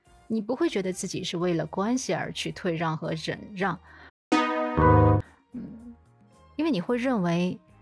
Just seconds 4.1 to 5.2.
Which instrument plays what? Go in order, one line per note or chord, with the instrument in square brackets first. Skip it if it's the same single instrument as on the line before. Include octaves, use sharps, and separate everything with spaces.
[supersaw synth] B3 D#4
[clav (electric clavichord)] D#2 B4 [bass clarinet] G#2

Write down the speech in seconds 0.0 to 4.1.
你不会觉得自己是为了关系而去退让和忍让，